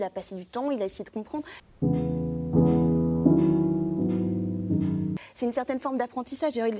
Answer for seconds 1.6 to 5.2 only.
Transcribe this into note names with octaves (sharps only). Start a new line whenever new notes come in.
E2 C#3 G#3 B3
E2 C#3 G#3 B3
D#3 F#3 C#4 E4
G#2 F#3 B3 E4
F#2 D#3 G#3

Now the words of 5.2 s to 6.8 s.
C'est une certaine forme d'apprentissage.